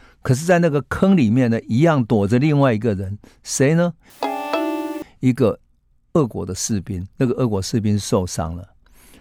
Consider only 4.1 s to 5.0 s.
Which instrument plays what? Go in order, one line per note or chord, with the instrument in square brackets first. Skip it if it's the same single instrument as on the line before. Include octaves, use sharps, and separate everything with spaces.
[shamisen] C#4 G#4 [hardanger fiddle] D4 [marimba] E5 G5
[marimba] D#4 E4 F#4 [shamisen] E5